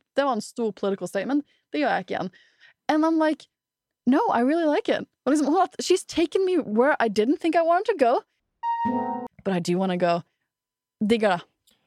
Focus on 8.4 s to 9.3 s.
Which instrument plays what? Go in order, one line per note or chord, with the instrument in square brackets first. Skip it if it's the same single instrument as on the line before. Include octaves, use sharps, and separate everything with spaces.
[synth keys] A#5
[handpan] A3 B3 C4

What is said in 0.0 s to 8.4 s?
det var en stor political statement. Det gjør jeg ikke igjen. And I'm like, no, I really like it. Og liksom, she's taken me where I didn't think I wanted to go,